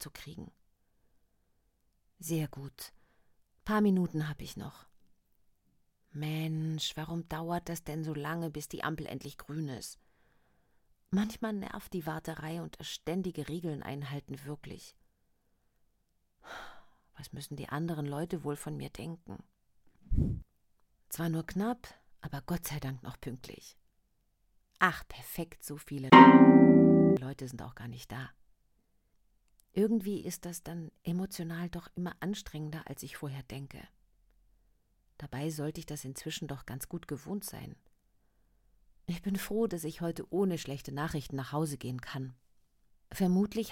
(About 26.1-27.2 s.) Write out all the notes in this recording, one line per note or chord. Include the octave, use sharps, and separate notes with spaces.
E2 G3 C4 C#4 A#5 C6